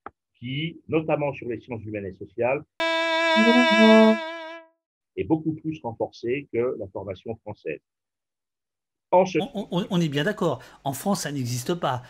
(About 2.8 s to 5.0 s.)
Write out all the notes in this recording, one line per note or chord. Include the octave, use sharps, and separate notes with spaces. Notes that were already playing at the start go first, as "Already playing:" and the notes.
Already playing: E4
A3
A#3
B3
G#3
A3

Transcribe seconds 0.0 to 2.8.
qui, notamment sur les sciences humaines et sociales,